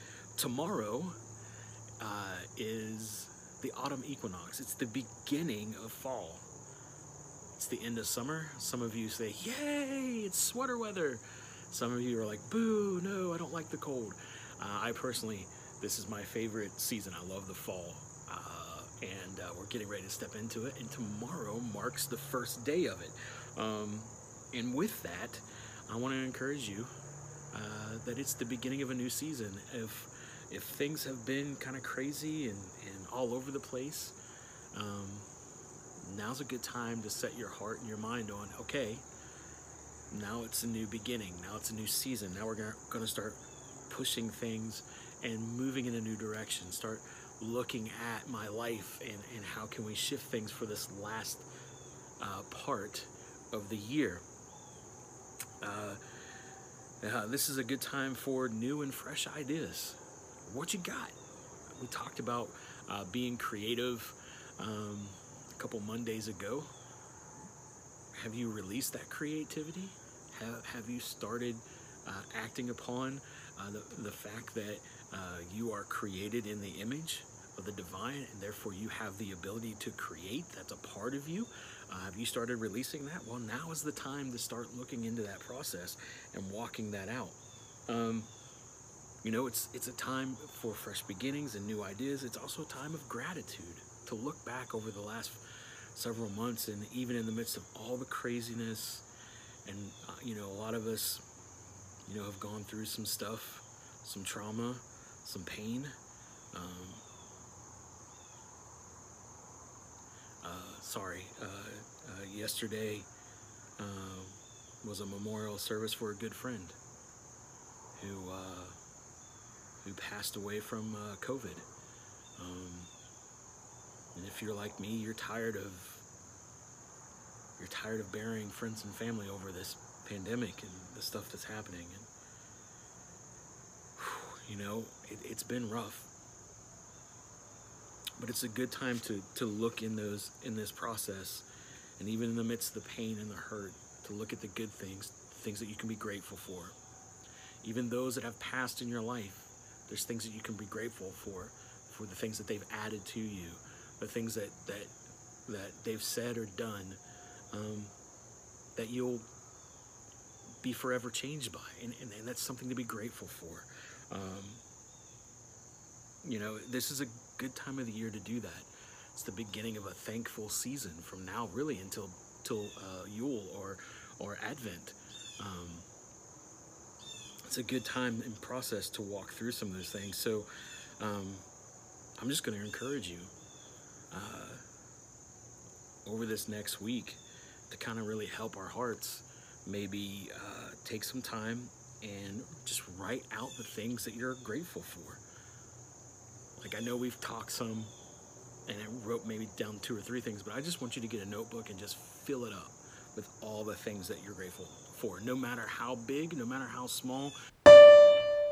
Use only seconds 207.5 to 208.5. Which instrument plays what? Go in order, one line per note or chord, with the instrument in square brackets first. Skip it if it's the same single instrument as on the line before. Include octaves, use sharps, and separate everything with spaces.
[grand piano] D5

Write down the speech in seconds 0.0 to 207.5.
tomorrow uh, is the autumn equinox it's the beginning of fall it's the end of summer some of you say yay it's sweater weather Some of you are like, boo, no, I don't like the cold. Uh, I personally, this is my favorite season. I love the fall. Uh, and uh, we're getting ready to step into it. And tomorrow marks the first day of it. Um, and with that, I want to encourage you uh, that it's the beginning of a new season. If if things have been kind of crazy and, and all over the place, um, now's a good time to set your heart and your mind on okay, now it's a new beginning, now it's a new season, now we're going to start pushing things and moving in a new direction, start looking at my life and, and how can we shift things for this last uh, part of the year. Uh, uh, this is a good time for new and fresh ideas what you got. We talked about uh, being creative um, a couple Mondays ago. Have you released that creativity? Have, have you started uh, acting upon uh, the, the fact that uh, you are created in the image of the divine and therefore you have the ability to create? That's a part of you. Uh, have you started releasing that? Well, now is the time to start looking into that process and walking that out. Um, you know, it's it's a time for fresh beginnings and new ideas. It's also a time of gratitude to look back over the last several months and even in the midst of all the craziness and uh, you know, a lot of us you know have gone through some stuff, some trauma, some pain. Um, uh, sorry, uh, uh yesterday uh, was a memorial service for a good friend who uh, who passed away from uh, COVID. Um, and if you're like me, you're tired of you're tired of burying friends and family over this pandemic and the stuff that's happening. And you know, it, it's been rough. But it's a good time to to look in those in this process, and even in the midst of the pain and the hurt, to look at the good things, things that you can be grateful for. Even those that have passed in your life, there's things that you can be grateful for, for the things that they've added to you, the things that that that they've said or done, um, that you'll be forever changed by, and, and, and, that's something to be grateful for. Um, you know, this is a good time of the year to do that. It's the beginning of a thankful season from now, really, until till uh, Yule or or Advent. Um, it's a good time and process to walk through some of those things. So um, I'm just going to encourage you uh, over this next week to kind of really help our hearts. Maybe uh, take some time and just write out the things that you're grateful for. Like I know we've talked some and I wrote maybe down two or three things, but I just want you to get a notebook and just fill it up with all the things that you're grateful for. No matter how big, no matter how small,